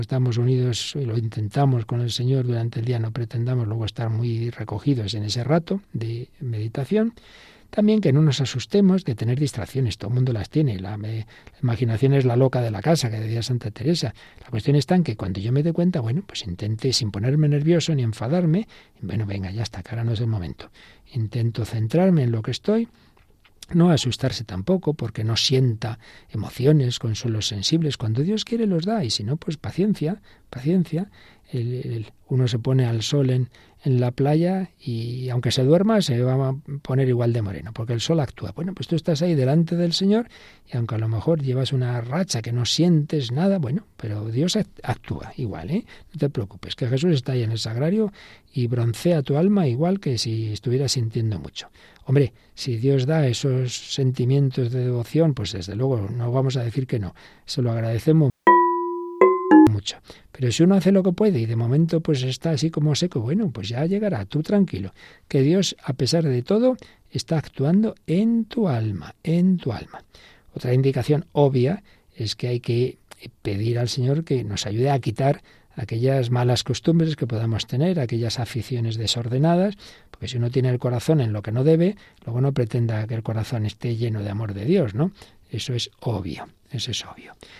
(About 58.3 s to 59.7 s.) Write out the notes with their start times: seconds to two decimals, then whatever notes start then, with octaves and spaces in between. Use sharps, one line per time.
58.47 F4
59.21 F#4
59.51 D#4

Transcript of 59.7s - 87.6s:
mucho. Pero si uno hace lo que puede y de momento pues está así como seco, bueno, pues ya llegará, tú tranquilo, que Dios a pesar de todo está actuando en tu alma, en tu alma. Otra indicación obvia es que hay que pedir al Señor que nos ayude a quitar aquellas malas costumbres que podamos tener, aquellas aficiones desordenadas, porque si uno tiene el corazón en lo que no debe, luego no pretenda que el corazón esté lleno de amor de Dios, ¿no? Eso es obvio, eso es obvio.